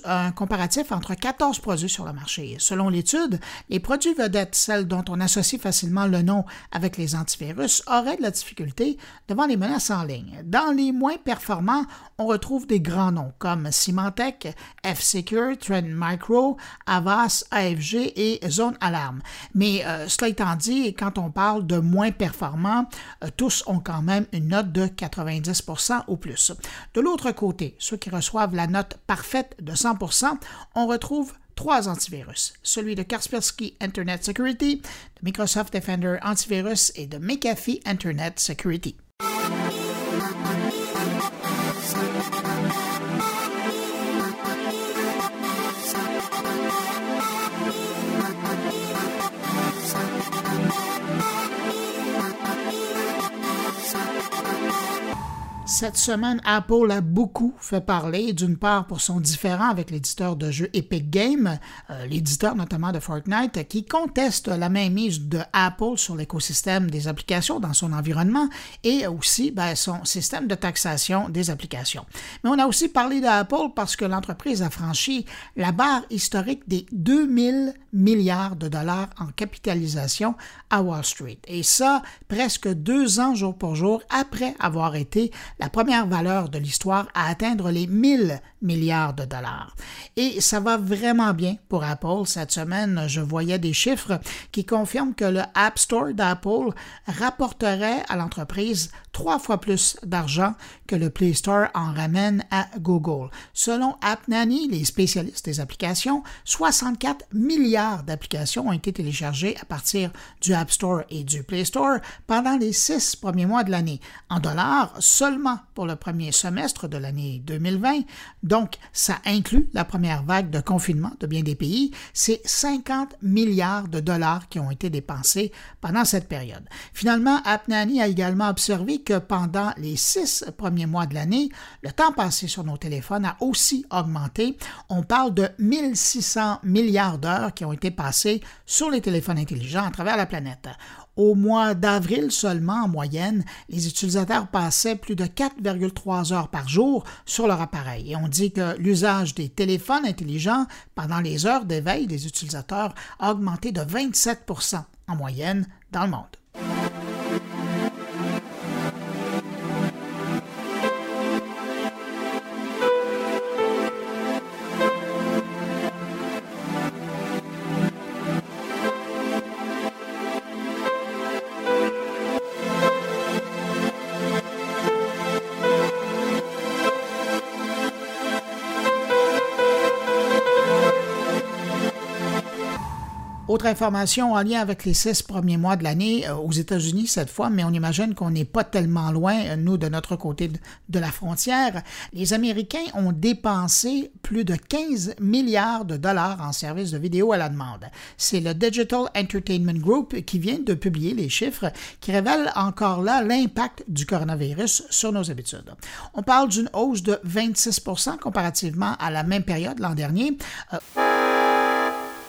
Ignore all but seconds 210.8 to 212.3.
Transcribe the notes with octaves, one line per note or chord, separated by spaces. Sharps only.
C4 E4 G#4 A#4 D5 G#5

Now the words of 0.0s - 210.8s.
un comparatif entre 14 produits sur le marché. Selon l'étude, les produits vedettes, celles dont on associe facilement le nom avec les antivirus, auraient de la difficulté devant les menaces en ligne. Dans les moins performants, on retrouve des grands noms comme Symantec, F-Secure, Trend Micro, Avast, AFG et Zone Alarm. Mais euh, cela étant dit, quand on parle de moins performants, euh, tous ont quand même une note de 90% ou plus. De l'autre côté, ceux qui reçoivent la note parfaite de 100 on retrouve trois antivirus, celui de Kaspersky Internet Security, de Microsoft Defender Antivirus et de McAfee Internet Security. Cette semaine, Apple a beaucoup fait parler, d'une part pour son différent avec l'éditeur de jeux Epic Games, euh, l'éditeur notamment de Fortnite, qui conteste la mainmise de Apple sur l'écosystème des applications dans son environnement et aussi ben, son système de taxation des applications. Mais on a aussi parlé d'Apple parce que l'entreprise a franchi la barre historique des 2000 milliards de dollars en capitalisation à Wall Street. Et ça, presque deux ans jour pour jour après avoir été la la première valeur de l'histoire à atteindre les 1000 milliards de dollars. Et ça va vraiment bien pour Apple. Cette semaine, je voyais des chiffres qui confirment que le App Store d'Apple rapporterait à l'entreprise trois fois plus d'argent que le Play Store en ramène à Google. Selon AppNanny, les spécialistes des applications, 64 milliards d'applications ont été téléchargées à partir du App Store et du Play Store pendant les six premiers mois de l'année. En dollars, seulement pour le premier semestre de l'année 2020, donc ça inclut la première vague de confinement de bien des pays, c'est 50 milliards de dollars qui ont été dépensés pendant cette période. Finalement, AppNanny a également observé que pendant les six premiers mois de l'année, le temps passé sur nos téléphones a aussi augmenté. On parle de 1600 milliards d'heures qui ont été passés sur les téléphones intelligents à travers la planète. Au mois d'avril seulement, en moyenne, les utilisateurs passaient plus de 4,3 heures par jour sur leur appareil. Et on dit que l'usage des téléphones intelligents pendant les heures d'éveil des utilisateurs a augmenté de 27% en moyenne dans le monde. Autre information en lien avec les six premiers mois de l'année euh, aux États-Unis cette fois, mais on imagine qu'on n'est pas tellement loin, euh, nous, de notre côté de, la frontière. Les Américains ont dépensé plus de 15 milliards de dollars en services de vidéo à la demande. C'est le Digital Entertainment Group qui vient de publier les chiffres qui révèlent encore là l'impact du coronavirus sur nos habitudes. On parle d'une hausse de 26 comparativement à la même période l'an dernier. Euh,